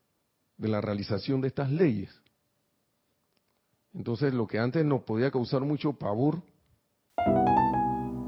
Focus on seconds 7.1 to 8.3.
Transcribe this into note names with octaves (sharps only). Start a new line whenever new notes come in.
F5
C2 B2 G3 B3 E5
F#5
G#5
A5
G#5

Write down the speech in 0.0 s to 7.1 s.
de la realización de estas leyes. Entonces, lo que antes nos podía causar mucho pavor,